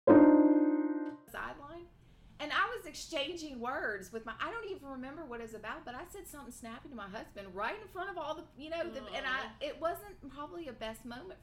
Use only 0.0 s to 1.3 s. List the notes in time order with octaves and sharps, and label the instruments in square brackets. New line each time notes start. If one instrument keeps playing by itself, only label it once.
[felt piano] D4 D#4 F4 C5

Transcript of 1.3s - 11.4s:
sideline and I was exchanging words with my I don't even remember what it was about, but I said something snappy to my husband right in front of all the you know, the, and I, it wasn't probably a best moment